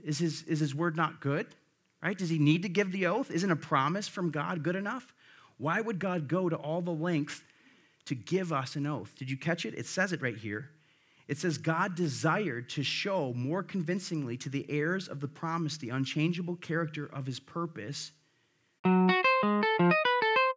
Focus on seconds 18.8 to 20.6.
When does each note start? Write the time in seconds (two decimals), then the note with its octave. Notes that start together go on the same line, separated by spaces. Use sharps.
18.85 F#3
19.09 F#4
19.24 C5
19.43 G#3
19.63 A4
19.79 F3
19.91 D#5
20.05 B4
20.22 A4
20.36 C5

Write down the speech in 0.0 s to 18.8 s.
Is his, is his word not good? Right? Does he need to give the oath? Isn't a promise from God good enough? Why would God go to all the length to give us an oath? Did you catch it? It says it right here. It says, God desired to show more convincingly to the heirs of the promise the unchangeable character of his purpose.